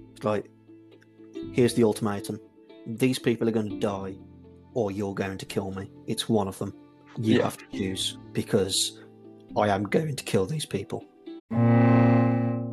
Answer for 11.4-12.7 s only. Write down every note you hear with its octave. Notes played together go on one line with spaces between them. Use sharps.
A#2 C4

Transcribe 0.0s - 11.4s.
like, here's the ultimatum: these people are going to die, or you're going to kill me. It's one of them. You Yeah. have to choose because I am going to kill these people.